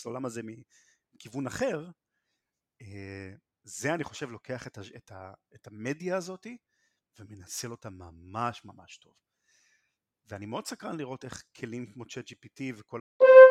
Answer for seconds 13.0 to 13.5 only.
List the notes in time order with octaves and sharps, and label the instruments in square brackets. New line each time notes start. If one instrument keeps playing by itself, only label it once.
[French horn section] C5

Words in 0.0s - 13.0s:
לעולם הזה מכיוון אחר, אה, זה אני חושב לוקח את, ה, את, ה, את המדיה הזאתי ומנצל אותה ממש ממש טוב. ואני מאוד סקרן לראות איך כלים כמו צ'אט GPT וכל